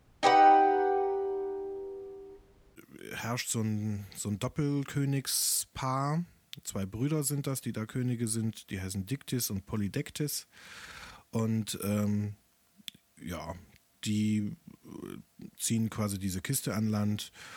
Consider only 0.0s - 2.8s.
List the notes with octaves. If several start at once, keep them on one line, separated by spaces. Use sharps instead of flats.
D#4 G4 B4 F#5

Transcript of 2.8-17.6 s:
herrscht so ein, so ein Doppelkönigspaar. Zwei Brüder sind das, die da Könige sind, die heißen Diktis und Polydektis. Und ähm, ja, die äh, ziehen quasi diese Kiste an Land